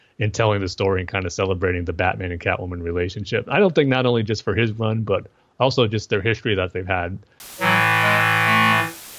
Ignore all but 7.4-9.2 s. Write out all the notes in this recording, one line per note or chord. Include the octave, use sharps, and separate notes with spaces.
A2 E3 F#3
G#3
A3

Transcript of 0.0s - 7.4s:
in telling the story and kind of celebrating the Batman and Catwoman relationship. I don't think not only just for his run, but also just their history that they've had